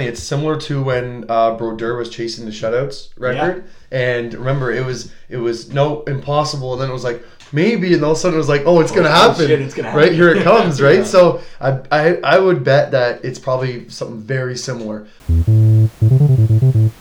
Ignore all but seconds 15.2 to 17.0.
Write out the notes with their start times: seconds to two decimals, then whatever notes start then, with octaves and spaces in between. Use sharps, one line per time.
15.29 E2
15.47 A2
16.01 A2
16.11 C3
16.20 D3
16.29 C3
16.38 A2
16.49 A2
16.62 C3
16.74 A2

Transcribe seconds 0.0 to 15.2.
It's similar to when uh, Brodeur was chasing the shutouts record, and remember it was it was no impossible, and then it was like maybe, and all of a sudden it was like oh it's gonna Oh, happen, shit, it's gonna happen. right here it comes, right? Yeah. So I, I I would bet that it's probably something very similar.